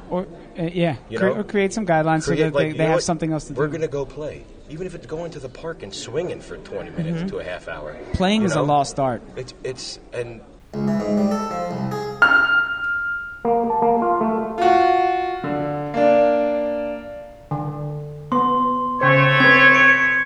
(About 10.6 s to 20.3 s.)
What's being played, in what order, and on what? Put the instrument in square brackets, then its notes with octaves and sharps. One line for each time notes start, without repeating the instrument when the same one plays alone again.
[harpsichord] C#2
E3
G#2
G3
A4
F3
C2
G#4
[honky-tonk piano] F6
[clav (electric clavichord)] A#3
A5
A#3
F4
A3
[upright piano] F4 F#4
D3
A#3 D4
[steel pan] D3
[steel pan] B3 [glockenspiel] C6
[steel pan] C#3 C5 [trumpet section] A3 C#5
[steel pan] C4 B4 [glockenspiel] G#6
[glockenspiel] C#7 D7